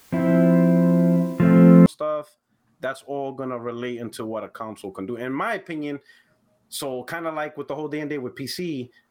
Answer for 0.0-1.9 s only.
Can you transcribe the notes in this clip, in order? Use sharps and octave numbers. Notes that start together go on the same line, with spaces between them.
F3 C4 E4
F3 A3 C4